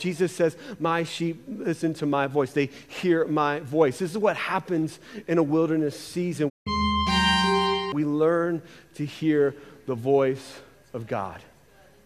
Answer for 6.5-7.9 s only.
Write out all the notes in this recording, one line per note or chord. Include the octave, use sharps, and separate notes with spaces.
D#2 G#3 C6
F#3 G5 A#5
G4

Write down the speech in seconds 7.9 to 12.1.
We learn to hear the voice of God.